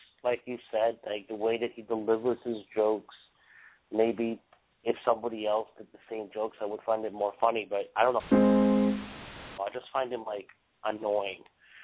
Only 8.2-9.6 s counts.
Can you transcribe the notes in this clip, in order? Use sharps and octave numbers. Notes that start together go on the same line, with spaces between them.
G#3 C4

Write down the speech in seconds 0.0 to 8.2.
like you said, like the way that he delivers his jokes. Maybe if somebody else did the same jokes, I would find it more funny. But I don't know.